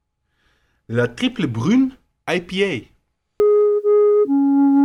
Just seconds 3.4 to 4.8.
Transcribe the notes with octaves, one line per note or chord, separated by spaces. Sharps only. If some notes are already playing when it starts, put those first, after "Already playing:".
Already playing: G#4
G#4
C#4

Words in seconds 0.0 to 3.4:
La Triple Brune IPA.